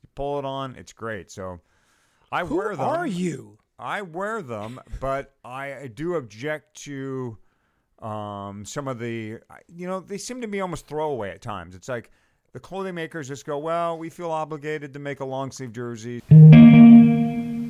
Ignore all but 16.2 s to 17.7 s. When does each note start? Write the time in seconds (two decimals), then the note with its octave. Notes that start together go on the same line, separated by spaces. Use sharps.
16.31 D#3
16.52 A#3
16.73 A#3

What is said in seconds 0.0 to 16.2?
You pull it on, it's great. So I Who wear them. are you? I wear them, but I do object to um, some of the, you know, they seem to be almost throwaway at times. It's like the clothing makers just go, well, we feel obligated to make a long sleeve jersey,